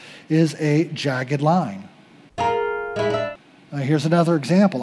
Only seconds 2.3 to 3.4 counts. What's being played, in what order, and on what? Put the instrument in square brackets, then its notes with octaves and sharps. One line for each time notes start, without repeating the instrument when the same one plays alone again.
[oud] F4 G#4 A#4
G#3 E4
D4 E5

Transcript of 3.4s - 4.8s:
Uh, here's another example.